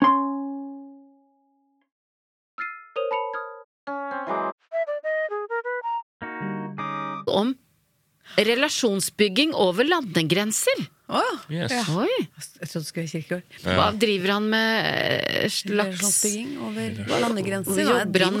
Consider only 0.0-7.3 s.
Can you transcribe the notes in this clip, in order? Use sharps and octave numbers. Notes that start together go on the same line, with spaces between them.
C#4 C6
E6 F6 A6 C7 D#7
A#4 C5 C#5 D#6 D#7 F7
A5 B5 C#7 F7
D#6 F6 G#6
C#4
C4
E3 F#3 G#3 D6
E5
D5
D#5
G#4
A#4
B4
A#5
A#3 D#4 F#4
D3 G3
C#4 D#4 G#4 D6 D#6